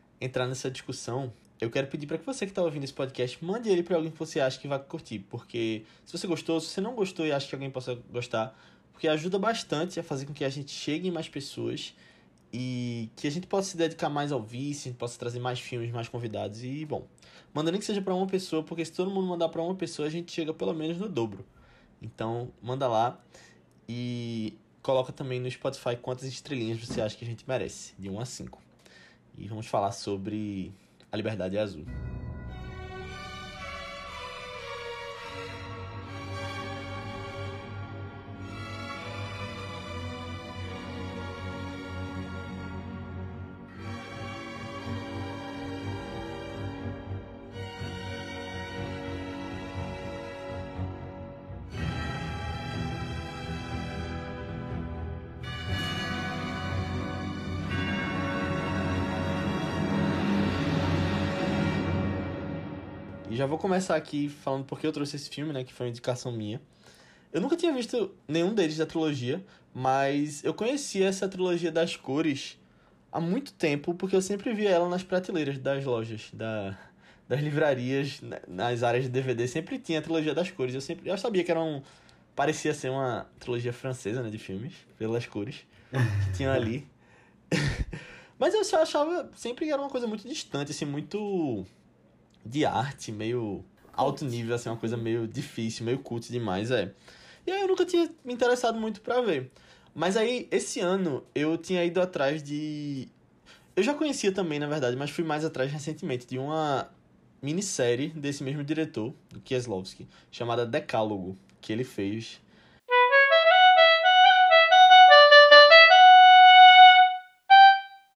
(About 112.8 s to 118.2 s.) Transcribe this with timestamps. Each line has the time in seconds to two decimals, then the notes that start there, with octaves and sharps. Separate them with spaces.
112.91 B4
113.11 C#5
113.31 E5
113.45 E5
113.51 F#5
113.77 E5
114.04 F#5
114.25 G5
114.30 F#5
114.50 E5
114.71 F#5
114.90 F#5
115.11 D5
115.31 D5
115.51 D5
115.71 E5
115.91 F#5
117.51 G5